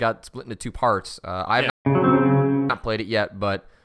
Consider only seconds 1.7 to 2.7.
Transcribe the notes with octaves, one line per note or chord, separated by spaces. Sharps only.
C#3
F#3
C4
C#3